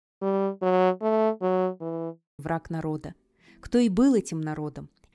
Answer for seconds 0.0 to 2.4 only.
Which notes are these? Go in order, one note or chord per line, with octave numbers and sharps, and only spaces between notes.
G3
F#3
A3
F#3
E3